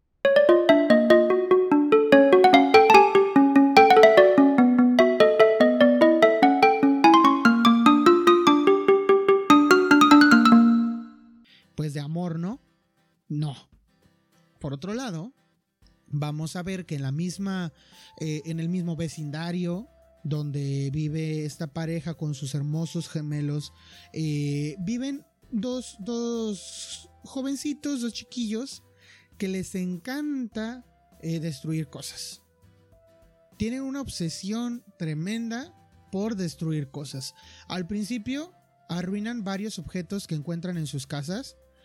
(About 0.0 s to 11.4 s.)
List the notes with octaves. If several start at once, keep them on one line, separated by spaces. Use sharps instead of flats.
C#5
D5
F4 D#5
D4 E5
A#3 D#5
F4 D#5
F#4
F#4
D4
A4
C#4 C#5
F#4
F#5
C#4 F5
A4 G5
A5
G4 G#5
G4
C#4
C#4
A4 G5
F#5
A4
E5
F#4 D5
C#4
B3
B3
F#4 E5
A4 D#5
A4 E5
B3 D#5
B3 D5
E4 D#5
A4 E5
C#4 F#5
A4 G5
C#4
E4 G#5
C6
C#4 C#6
A#3 F6
A#3 D6
D4 D#6
F4 E6
F4 D#6
D4 D6
G4
G4
G4
G4
D4 D#6
F#4 F6
D4 F6
D#6
D4 E6
F#6
A#3 F6
E6
A#3